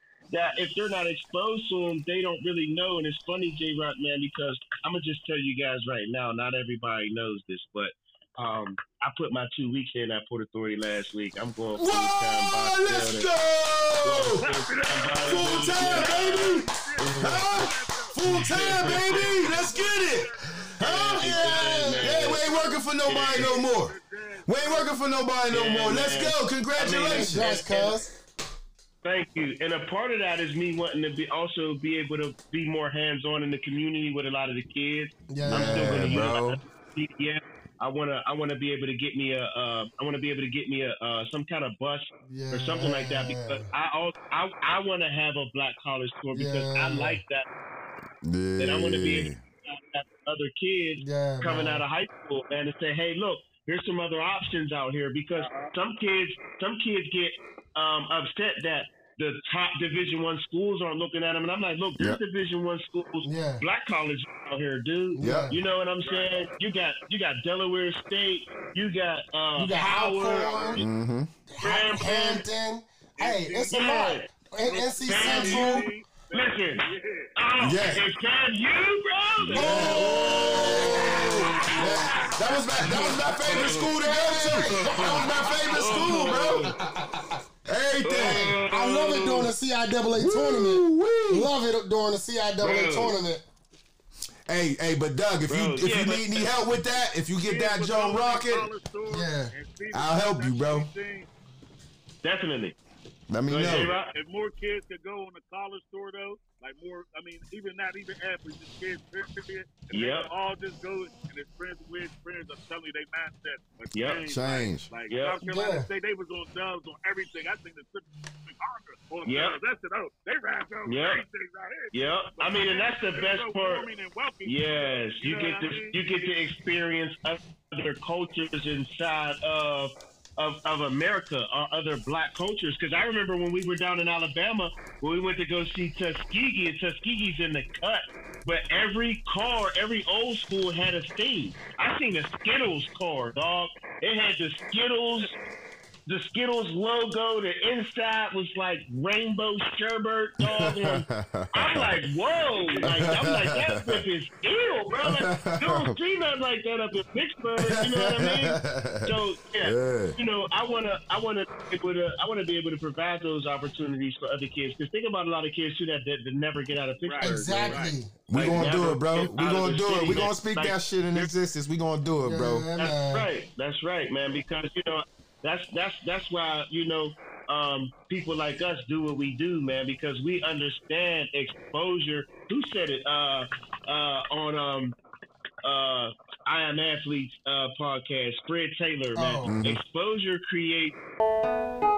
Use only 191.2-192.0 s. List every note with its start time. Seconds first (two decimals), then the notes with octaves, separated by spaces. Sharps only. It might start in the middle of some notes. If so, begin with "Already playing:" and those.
Already playing: A3
191.43 B3
191.82 G#4